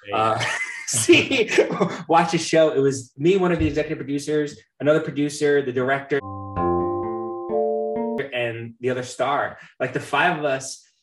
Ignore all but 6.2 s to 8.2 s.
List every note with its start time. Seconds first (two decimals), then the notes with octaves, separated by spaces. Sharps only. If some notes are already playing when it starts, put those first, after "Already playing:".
Already playing: G2 C5 G5 C6
6.56 F2 F4 C5 E5 G5 C6
6.80 G2
7.03 A2
7.49 A3 A4 D5 F5
7.96 A#3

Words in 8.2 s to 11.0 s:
and the other star. Like the five of us